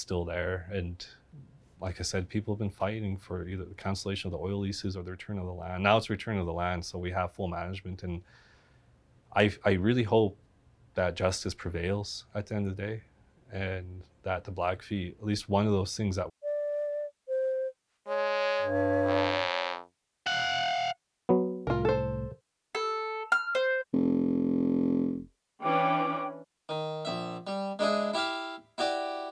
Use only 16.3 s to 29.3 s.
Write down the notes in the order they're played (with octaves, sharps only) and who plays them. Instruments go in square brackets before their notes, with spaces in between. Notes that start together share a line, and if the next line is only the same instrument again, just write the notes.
[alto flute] D5
C5
[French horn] G#3 [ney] C#5
[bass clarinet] G2
[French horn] F2
[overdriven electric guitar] F5 F#5
[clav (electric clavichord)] F#3 B3
[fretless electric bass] C2 A2 [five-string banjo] F4 A#4
[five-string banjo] A4 C5
[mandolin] A4
F6
C5
[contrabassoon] F1
[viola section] E3 C#4 D4 [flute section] G5 D6
[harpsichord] D#3
A#1 E5
G3
G#3 D4 E4 G#4
E4 G4 E5 F5
E4 F#4 G4 D5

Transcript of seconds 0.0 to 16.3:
still there. And like I said, people have been fighting for either the cancellation of the oil leases or the return of the land. Now it's return of the land, so we have full management and I, I really hope that justice prevails at the end of the day and that the Blackfeet, at least one of those things that